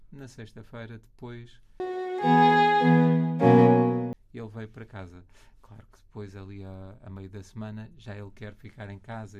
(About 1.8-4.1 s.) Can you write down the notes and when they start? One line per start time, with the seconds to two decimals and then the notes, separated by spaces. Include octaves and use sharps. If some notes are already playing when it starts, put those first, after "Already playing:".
Already playing: F#4
2.20 E3 B3 G#4
2.81 E3 B3
3.40 B2 F#3 A#3 C#4